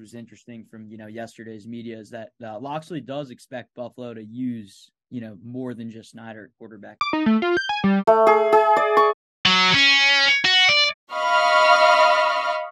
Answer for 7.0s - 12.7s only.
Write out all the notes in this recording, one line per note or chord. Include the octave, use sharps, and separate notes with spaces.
D6
D#4
A3
F4
G6
G#5
G3
A3
G#4
G#4
D5
C#6
F#3
C#4
F#4
D5
D#5 F5 B5 C#6 F6